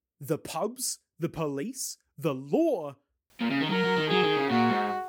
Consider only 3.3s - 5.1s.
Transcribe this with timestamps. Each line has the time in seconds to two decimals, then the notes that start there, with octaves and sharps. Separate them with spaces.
3.41 A#2
3.51 C#3
3.61 D#3
3.70 F#3 A#4
3.84 F#3
3.97 D#3
4.10 F#3 G#4
4.23 D#3
4.37 C#3
4.50 A#2 F#4
4.70 G#2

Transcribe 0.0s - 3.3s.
the pubs, the police, the law,